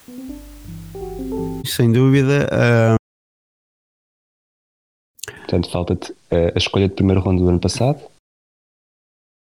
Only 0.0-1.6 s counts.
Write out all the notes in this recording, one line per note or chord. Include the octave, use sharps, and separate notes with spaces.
B3
C4
G1 D4
G2 E3
G4
G1 F#4
C4
A4
G2 E3 G4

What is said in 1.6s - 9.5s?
sem dúvida. Ah, Portanto, falta-te eh, a escolha de primeiro round do ano passado,